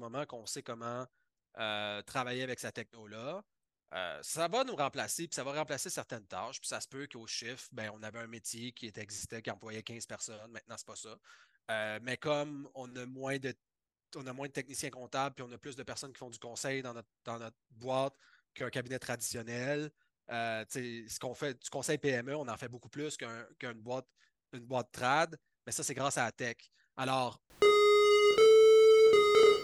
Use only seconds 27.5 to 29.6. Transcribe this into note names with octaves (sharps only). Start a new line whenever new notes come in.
G#4
A4
G#4
A4
G#4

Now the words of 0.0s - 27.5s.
moment qu'on sait comment euh, travailler avec sa techno-là. Euh, ça va nous remplacer, puis ça va remplacer certaines tâches. Puis ça se peut qu'au chiffre, ben, on avait un métier qui existait, qui employait 15 personnes. Maintenant, ce n'est pas ça. Euh, mais comme on a moins de on a moins de techniciens comptables, puis on a plus de personnes qui font du conseil dans notre boîte qu'un cabinet traditionnel. Euh, ce qu'on fait du conseil PME, on en fait beaucoup plus qu'une boîte, une boîte trad, mais ça, c'est grâce à la tech. Alors,